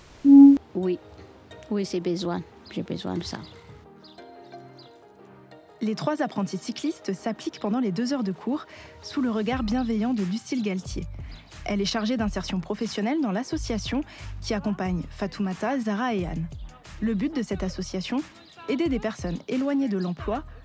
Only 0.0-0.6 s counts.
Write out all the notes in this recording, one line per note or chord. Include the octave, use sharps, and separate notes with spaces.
C#4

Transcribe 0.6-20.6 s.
oui. Oui, c'est besoin. J'ai besoin de ça. Les trois apprentis cyclistes s'appliquent pendant les deux heures de cours sous le regard bienveillant de Lucille Galtier. Elle est chargée d'insertion professionnelle dans l'association qui accompagne Fatoumata, Zara et Anne. Le but de cette association Aider des personnes éloignées de l'emploi